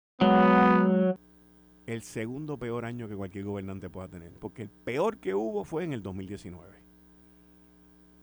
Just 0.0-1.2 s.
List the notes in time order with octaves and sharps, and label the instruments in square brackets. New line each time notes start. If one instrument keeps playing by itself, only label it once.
[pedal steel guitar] F#3 [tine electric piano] G#3 [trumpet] B3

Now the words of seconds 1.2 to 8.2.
el segundo peor año que cualquier gobernante pueda tener. Porque el peor que hubo fue en el 2019.